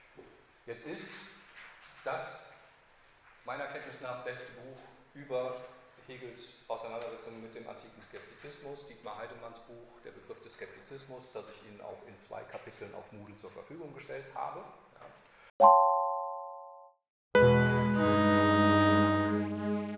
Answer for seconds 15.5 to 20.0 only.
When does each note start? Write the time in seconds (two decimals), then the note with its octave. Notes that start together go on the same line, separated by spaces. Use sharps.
15.60 C#5 F5 G5 A5 C6
17.35 E2 B2 G#3 B4
17.97 G2 D#4